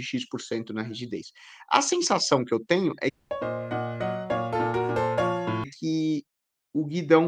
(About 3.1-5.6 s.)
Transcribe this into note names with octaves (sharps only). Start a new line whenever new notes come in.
C#5
A#2 C5 D#5
A#2 D#5 F#5
F#3 D#5 F#5
A#2 C#5 F5
F4 A4
A#2
F#4 A#4
A#2
A4 C5
F3 C#5 F5
A2